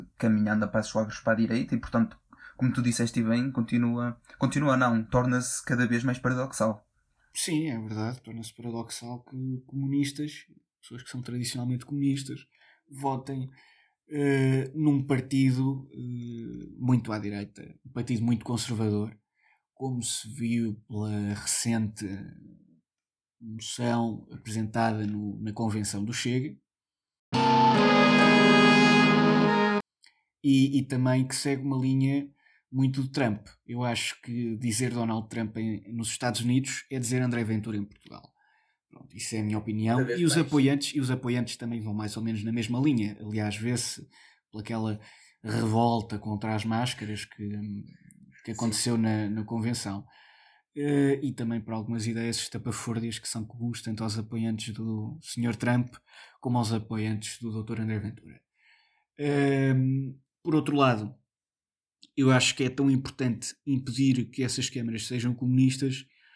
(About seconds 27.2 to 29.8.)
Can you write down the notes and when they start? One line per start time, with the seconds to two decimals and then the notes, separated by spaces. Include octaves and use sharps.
27.34 C3 A#3 A5
27.74 D#2 G#3 B3 G#4 C5 D5
28.18 G3 D#4
29.46 A#4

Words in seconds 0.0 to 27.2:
caminhando a passos largos para a direita e, portanto, como tu disseste bem, continua, continua não, torna-se cada vez mais paradoxal. Sim, é verdade, torna-se paradoxal que comunistas, pessoas que são tradicionalmente comunistas, votem uh, num partido uh, muito à direita, um partido muito conservador, como se viu pela recente moção apresentada no, na convenção do Chega,